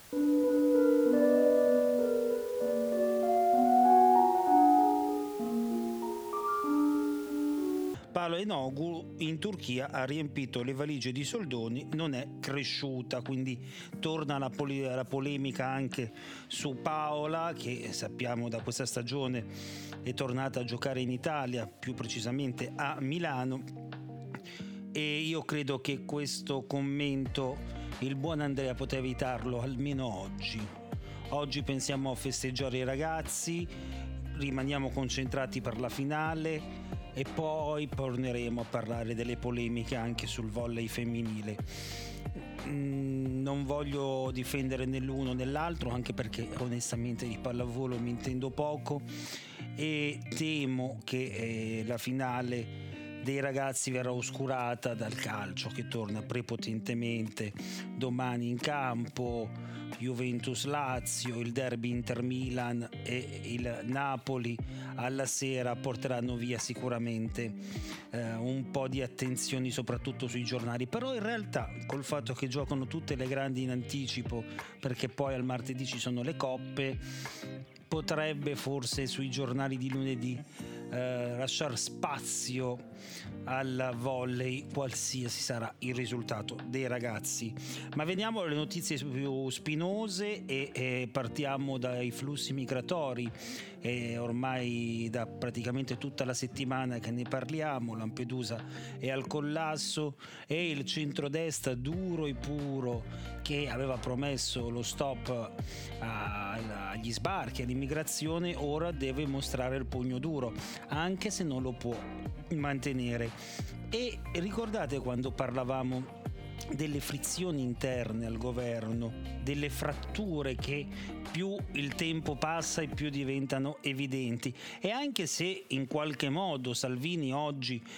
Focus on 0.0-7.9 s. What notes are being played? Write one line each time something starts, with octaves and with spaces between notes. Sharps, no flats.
D4 B4
D4 B4
D4 A#4
B3 B4
D5
B4
D#5
B3 D5
D5
B3 B4
G#4 A#4
G#4 B4
A#3 D5
F#4 D5
F#4 F5
B3 F#5
F#5
F#4 G#5
F4 A#5
F#5
D4 G#5
G#4
G#4
A#3
F4
G#4 A#5
G#4 D6
F6
D4
G#4
D4
F#4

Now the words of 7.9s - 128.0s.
Paolo Enogu in Turchia ha riempito le valigie di soldoni, non è cresciuta, quindi torna la, pol- la polemica anche su Paola che sappiamo da questa stagione è tornata a giocare in Italia, più precisamente a Milano e io credo che questo commento il buon Andrea poteva evitarlo almeno oggi. Oggi pensiamo a festeggiare i ragazzi, rimaniamo concentrati per la finale e poi torneremo a parlare delle polemiche anche sul volley femminile. Mm, non voglio difendere né l'uno né l'altro, anche perché onestamente di pallavolo mi intendo poco e temo che eh, la finale dei ragazzi verrà oscurata dal calcio che torna prepotentemente domani in campo, Juventus Lazio, il derby Inter Milan e il Napoli alla sera porteranno via sicuramente eh, un po' di attenzioni soprattutto sui giornali, però in realtà col fatto che giocano tutte le grandi in anticipo perché poi al martedì ci sono le coppe, potrebbe forse sui giornali di lunedì eh, lasciare spazio al volley qualsiasi sarà il risultato dei ragazzi. Ma veniamo alle notizie più spinose e, e partiamo dai flussi migratori. E ormai da praticamente tutta la settimana che ne parliamo Lampedusa è al collasso e il centrodestra duro e puro che aveva promesso lo stop agli sbarchi all'immigrazione ora deve mostrare il pugno duro anche se non lo può mantenere. E ricordate quando parlavamo delle frizioni interne al governo, delle fratture che più il tempo passa e più diventano evidenti. E anche se in qualche modo Salvini oggi